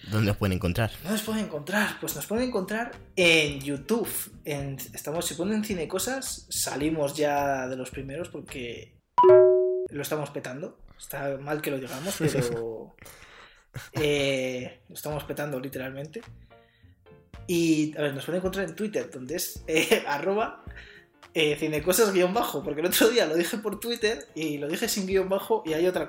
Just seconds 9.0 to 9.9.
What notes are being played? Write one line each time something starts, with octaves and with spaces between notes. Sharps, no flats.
B5
F#4
D#5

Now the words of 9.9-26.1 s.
lo estamos petando. Está mal que lo digamos, pero eh, lo estamos petando literalmente. Y a ver, nos pueden encontrar en Twitter, donde es eh, arroba eh, cinecosas guion bajo, porque el otro día lo dije por Twitter y lo dije sin guion bajo y hay otra